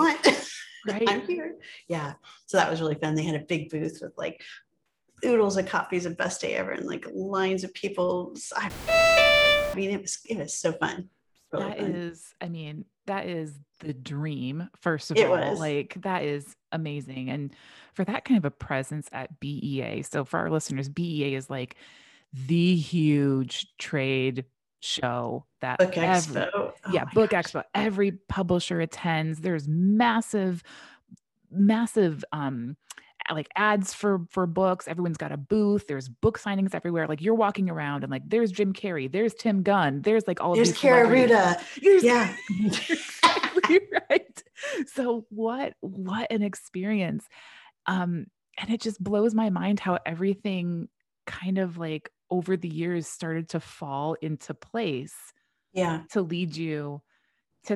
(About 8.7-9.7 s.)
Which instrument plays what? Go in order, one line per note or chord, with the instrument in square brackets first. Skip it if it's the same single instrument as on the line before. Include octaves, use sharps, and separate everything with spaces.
[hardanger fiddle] E5
D5